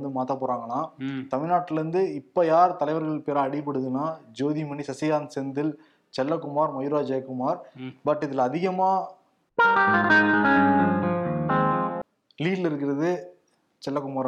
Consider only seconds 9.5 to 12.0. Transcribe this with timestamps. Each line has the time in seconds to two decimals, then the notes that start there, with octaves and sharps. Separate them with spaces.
9.58 A#4
9.65 G3
9.76 G4
9.87 G#2
9.94 F4
10.04 F4
10.10 G#3 D#4
10.34 G#3
10.45 C#4
10.56 G2
10.80 F3
11.03 F3
11.25 D#2
11.49 G#3 C4
11.72 F3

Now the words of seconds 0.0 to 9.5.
வந்து மாத்த போறாங்களாம். ம். தமிழ்நாட்டுல இருந்து இப்ப யார் தலைவர்கள் பேரா அடிபடுதுன்னா ஜோதிமணி சசிகாந்த் செந்தில் செல்லகுமார் மயூரா ஜெயக்குமார். பட் இதுல அதிகமா